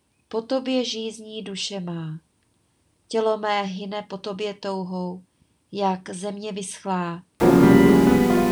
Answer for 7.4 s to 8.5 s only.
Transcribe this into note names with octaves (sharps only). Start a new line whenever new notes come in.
E2 C#3 F3 F#3 A#3
G3
G#3
B3
F4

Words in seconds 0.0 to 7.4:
po tobě žízní duše má. Tělo mé hyne po tobě touhou, jak země vyschlá